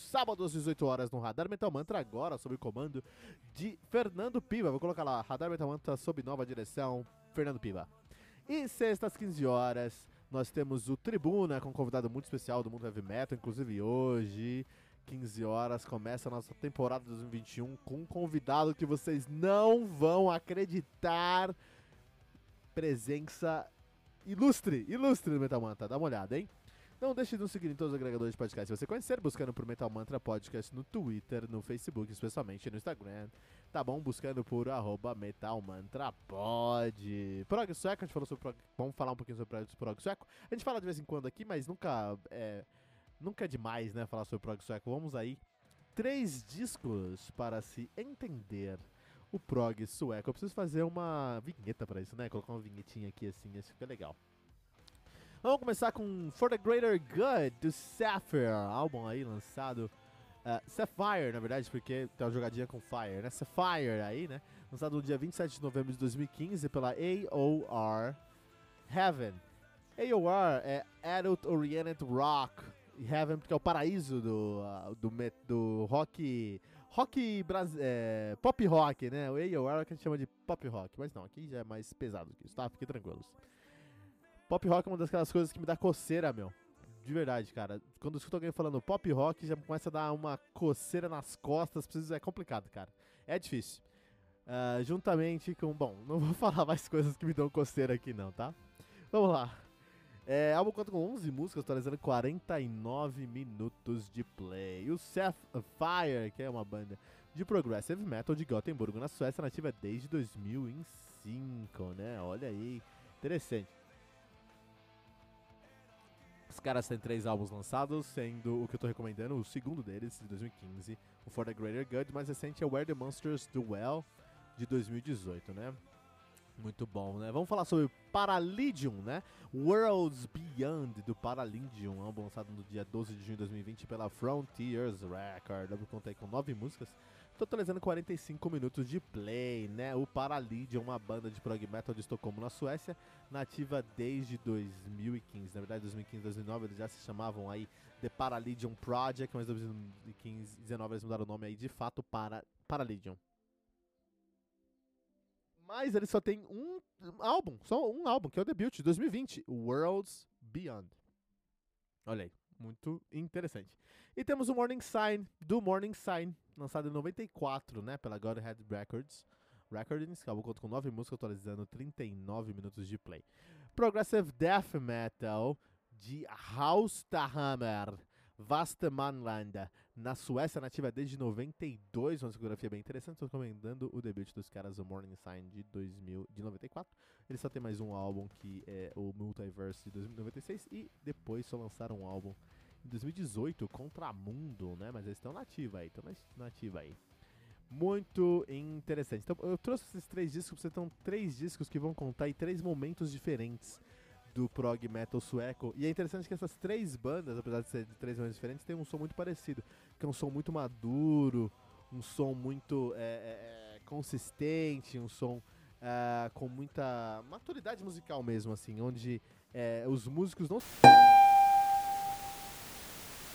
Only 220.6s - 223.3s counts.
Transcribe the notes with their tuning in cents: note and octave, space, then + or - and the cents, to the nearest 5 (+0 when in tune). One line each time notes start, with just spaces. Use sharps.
G5 +20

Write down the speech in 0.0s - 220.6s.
sábados às 18 horas no Radar Metal Mantra, agora sob o comando de Fernando Piva. Vou colocar lá, Radar Metal Mantra sob nova direção, Fernando Piva. E sexta às 15 horas nós temos o Tribuna com um convidado muito especial do mundo heavy metal, inclusive hoje. 15 horas, começa a nossa temporada 2021 com um convidado que vocês não vão acreditar. Presença ilustre, ilustre do Metal Mantra, dá uma olhada, hein? Não deixe de nos seguir em todos os agregadores de podcast se você conhecer, buscando por Metal Mantra Podcast no Twitter, no Facebook, especialmente no Instagram. Tá bom? Buscando por arroba Metal Mantra Pod. Prog Sueco, a gente falou sobre prog... Vamos falar um pouquinho sobre Prog Sueco. A gente fala de vez em quando aqui, mas nunca é Nunca é demais, né, falar sobre prog sueco. Vamos aí. Três discos para se entender o prog sueco. Eu preciso fazer uma vinheta para isso, né? Colocar uma vinhetinha aqui assim, isso fica legal. Vamos começar com For the Greater Good do Sapphire, álbum aí lançado. Uh, Sapphire, na verdade, porque tem uma jogadinha com Fire, né? Sapphire aí, né? Lançado no dia 27 de novembro de 2015 pela AOR Heaven. AOR é Adult Oriented Rock, Heaven, porque é o paraíso do, uh, do, do rock. Rock é, pop rock, né? O AOR que a gente chama de pop rock, mas não, aqui já é mais pesado que isso, tá? Fiquem tranquilos. Pop rock é uma das coisas que me dá coceira, meu. De verdade, cara. Quando eu escuto alguém falando pop rock, já começa a dar uma coceira nas costas. Precisa, é complicado, cara. É difícil. Uh, juntamente com. Bom, não vou falar mais coisas que me dão coceira aqui, não, tá? Vamos lá. É, álbum conta com 11 músicas, totalizando 49 minutos de play. O Sapphire, que é uma banda de progressive metal de Gothenburg, na Suécia, nativa desde 2005, né? Olha aí, interessante. Os caras têm três álbuns lançados, sendo o que eu tô recomendando, o segundo deles, de 2015, o For the Greater Good, mais recente é Where the Monsters Dwell, de 2018, né? Muito bom, né? Vamos falar sobre Paralydium, né? Worlds Beyond do Paralydium, álbum lançado no dia 12 de junho de 2020 pela Frontiers Record. Eu contei com nove músicas, totalizando 45 minutos de play, né? O Paralydium, uma banda de prog metal de Estocolmo, na Suécia, nativa desde 2015. Na verdade, 2015 2019 eles já se chamavam aí The Paralydium Project, mas em 2015 2019 eles mudaram o nome aí de fato para Paralydium. Mas ele só tem um álbum, só um álbum, que é o debut de 2020, Worlds Beyond. Olha aí, muito interessante. E temos o Morning Sign, do Morning Sign, lançado em 94, né, pela Godhead Records. Recordings, conta com 9 músicas, atualizando 39 minutos de play. Progressive Death Metal de Haustahammer. Vastemanlanda, na Suécia, nativa desde 92, uma discografia bem interessante. Estou recomendando o debut dos caras, o Morning Sign, de, 2000, de 94. Eles só tem mais um álbum, que é o Multiverse, de 2096. E depois só lançaram um álbum em 2018, Contramundo, né? Mas eles estão nativa aí, estão nativa aí. Muito interessante. Então, eu trouxe esses três discos, pra você ter três discos que vão contar em três momentos diferentes do prog metal sueco. E é interessante que essas três bandas, apesar de ser de três bandas diferentes, têm um som muito parecido. Que é um som muito maduro, um som muito é, é, é consistente, um som é, com muita maturidade musical mesmo, assim, onde é, os músicos não